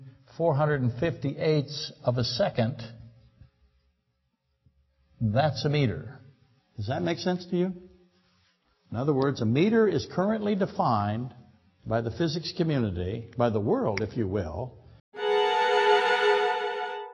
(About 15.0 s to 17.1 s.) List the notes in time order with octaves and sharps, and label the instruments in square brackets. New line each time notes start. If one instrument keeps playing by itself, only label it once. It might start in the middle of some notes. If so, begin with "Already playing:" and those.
[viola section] G#4 A#4 B4 F#5 A5